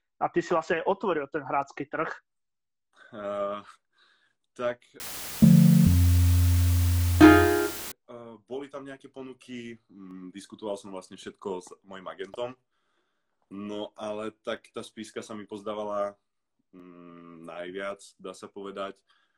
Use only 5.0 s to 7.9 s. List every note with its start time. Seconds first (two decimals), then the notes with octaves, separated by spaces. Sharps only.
5.42 D3 F3 A3
5.86 F2
7.21 D#4 F4 G#4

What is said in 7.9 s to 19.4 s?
uh, boli tam nejaké ponuky, um, diskutoval som vlastne všetko s mojim agentom, No ale tak tá spíska sa mi pozdávala mm, najviac, dá sa povedať,